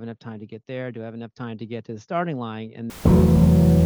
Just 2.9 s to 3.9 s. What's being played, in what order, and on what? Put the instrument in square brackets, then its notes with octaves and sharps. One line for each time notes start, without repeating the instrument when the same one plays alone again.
[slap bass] F1 E2 A3 [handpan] E3 F#3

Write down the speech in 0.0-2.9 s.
enough time to get there? Do I have enough time to get to the starting line and